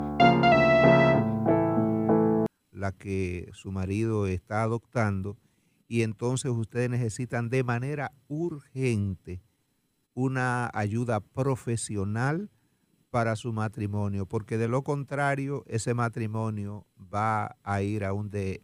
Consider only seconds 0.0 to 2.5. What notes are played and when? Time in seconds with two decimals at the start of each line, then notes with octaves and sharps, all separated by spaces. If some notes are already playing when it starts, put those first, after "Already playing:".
Already playing: D2
0.20 C#3 F3 A#3 F5
0.43 F5
0.51 D2 E5
0.84 C#3 F3 A#3
1.14 A2
1.46 E3 A3 E4 A4
1.77 A2
2.09 E3 A3 E4 A4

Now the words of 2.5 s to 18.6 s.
la que su marido está adoptando y entonces ustedes necesitan de manera urgente una ayuda profesional para su matrimonio, porque de lo contrario ese matrimonio va a ir a un, de,